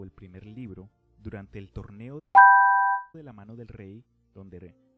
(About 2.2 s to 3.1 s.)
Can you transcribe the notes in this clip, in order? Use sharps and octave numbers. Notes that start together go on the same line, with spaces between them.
G5 B5 G6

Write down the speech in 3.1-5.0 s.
de la mano del rey, donde